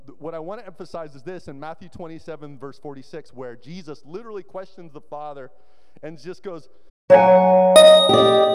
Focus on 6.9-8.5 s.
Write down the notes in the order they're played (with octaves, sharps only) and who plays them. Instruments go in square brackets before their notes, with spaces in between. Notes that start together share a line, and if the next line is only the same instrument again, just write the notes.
[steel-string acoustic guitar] F#3 F#5 G#5
[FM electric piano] D#5
[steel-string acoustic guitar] G4 D5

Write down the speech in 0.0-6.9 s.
what I want to emphasize is this in Matthew 27, verse 46, where Jesus literally questions the Father and just goes,